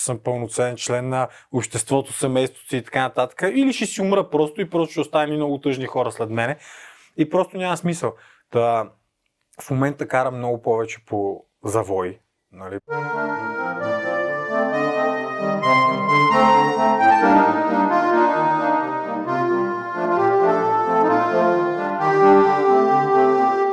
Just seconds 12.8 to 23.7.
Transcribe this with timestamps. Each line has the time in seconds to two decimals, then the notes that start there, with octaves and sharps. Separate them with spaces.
12.89 D3 A#4
13.12 A3 D4
13.36 A2
13.58 F3 C4
13.81 A2 D5
14.03 F3 C4
14.26 D3
14.49 A3 C4
14.72 D3 D#5
14.94 A3 C4
15.17 C3
15.39 D#3 G3
15.62 C3 C6
15.85 D#3 G3
16.08 D3 C6
16.31 A3 C4 A#5
16.53 D3
16.76 A3 C4
16.99 A2 G5
17.11 A5
17.21 G3 A#3 D4 A#4
17.33 D#4
17.44 A2
17.67 G3 A#3 D4
17.90 D#3 F4
18.12 A#3 D4 D#4
18.35 D#3
18.58 A#3 D4
18.81 C3
19.03 G3 A#3
19.26 C3 F4
19.49 G3 A#3
19.72 A#2
19.94 F3 A3 D4
20.10 F4
20.17 A#2 G4
20.32 G4
20.40 F3 A3 D4
20.47 A4
20.63 A#2
20.85 F3 A3 C4
21.03 D#4
21.08 A#2 F4
21.30 F3 A3 C4
21.53 D#3
21.76 G3 D4
21.99 D#3 G4
22.22 G3 D4
22.44 D3
22.67 A3 C4
22.90 D3
23.13 A3 C4
23.35 A#2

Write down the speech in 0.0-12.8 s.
съм пълноценен член на обществото, семейството си и така нататък. Или ще си умра просто и просто ще останем много тъжни хора след мене. И просто няма смисъл. Та, в момента карам много повече по завой, нали,